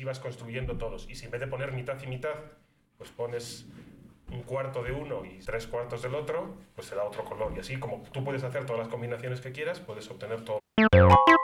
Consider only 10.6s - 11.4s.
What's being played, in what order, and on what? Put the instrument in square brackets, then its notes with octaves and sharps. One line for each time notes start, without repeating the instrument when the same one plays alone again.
[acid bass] A3
[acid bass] F#2 [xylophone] C5
[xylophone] G#5 B5 C#6
[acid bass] E4 [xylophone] C6 B6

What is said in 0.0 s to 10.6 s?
vas construyendo todos. Y si en vez de poner mitad y mitad, pues pones un cuarto de uno y tres cuartos del otro, pues da otro color. Y así como tú puedes hacer todas las combinaciones que quieras, puedes obtener todos